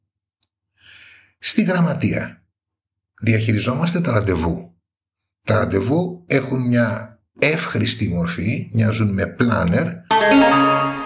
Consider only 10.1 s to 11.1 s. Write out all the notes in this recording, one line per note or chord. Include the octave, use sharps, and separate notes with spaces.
A3
G#3
C#4
A#3
C#3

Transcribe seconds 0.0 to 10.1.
Στη γραμματεία διαχειριζόμαστε τα ραντεβού. Τα ραντεβού έχουν μια εύχριστη μορφή, μοιάζουν με πλάνερ,